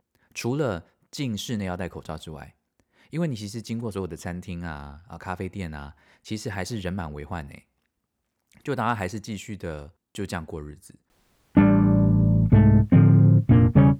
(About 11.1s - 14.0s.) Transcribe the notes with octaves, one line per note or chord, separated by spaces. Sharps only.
A1 D#3 G3 D4
C2 G#2 G#3 A3
A2 D3 F3 C4
F1 A#2 A#3 D4
E1 C#3 G3 C#4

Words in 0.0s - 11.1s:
除了进室内要戴口罩之外。因为你其实经过所有的餐厅啊啊咖啡店啊，其实还是人满为患呢，就大家还是继续的就这样过日子。